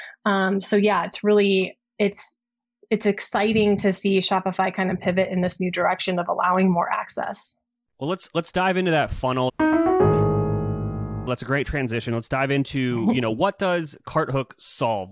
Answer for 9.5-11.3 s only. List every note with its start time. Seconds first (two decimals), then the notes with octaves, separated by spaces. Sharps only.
9.59 D#4
9.73 E4
9.86 F#4
10.00 A1 G#2 D#3 G#4